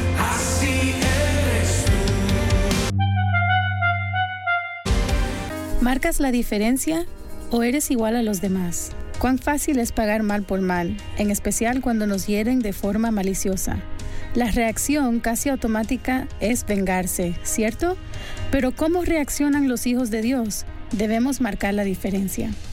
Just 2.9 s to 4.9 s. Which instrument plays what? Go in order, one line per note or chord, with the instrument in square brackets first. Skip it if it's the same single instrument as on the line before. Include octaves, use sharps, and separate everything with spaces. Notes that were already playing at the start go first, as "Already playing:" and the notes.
Already playing: [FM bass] G2
[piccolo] G5
F#5
F5
F#5
F5
F#5
F5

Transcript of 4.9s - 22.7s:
¿Marcas la diferencia o eres igual a los demás? Cuán fácil es pagar mal por mal, en especial cuando nos hieren de forma maliciosa. La reacción casi automática es vengarse, ¿cierto? Pero ¿cómo reaccionan los hijos de Dios? Debemos marcar la diferencia.